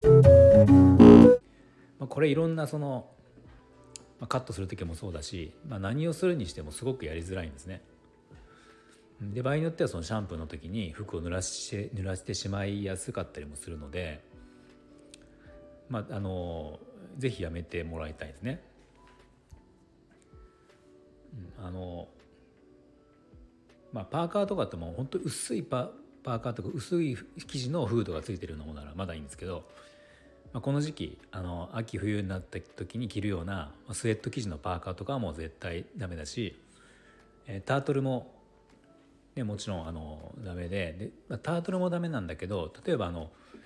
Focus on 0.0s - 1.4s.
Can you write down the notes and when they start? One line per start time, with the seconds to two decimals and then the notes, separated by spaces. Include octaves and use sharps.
0.04 C3 E3 A4
0.24 F2 A#2 C#5
0.51 G#2 G#3
0.67 F#2 B2 C#4
0.99 A#1 G#4
1.22 B4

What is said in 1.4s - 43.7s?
まあ、これいろんなその、まあ、カットする時もそうだし、まあ、何をするにしてもすごくやりづらいんですね。で場合によってはそのシャンプーの時に服を濡らして濡らしてしまいやすかったりもするので、まあ、あのぜひやめてもらいたいですね。あのまあ、パーカーとかってもう本当薄いパパーカーとか薄い生地のフードがついてるようなものならまだいいんですけど、まあ、この時期あの秋冬になった時に着るようなスウェット生地のパーカーとかはもう絶対ダメだし、えー、タートルも、ね、もちろんあのダメでで、まあ、タートルもダメなんだけど例えばあの